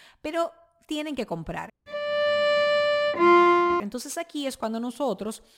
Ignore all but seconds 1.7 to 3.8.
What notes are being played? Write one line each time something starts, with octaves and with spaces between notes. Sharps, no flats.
D5
F4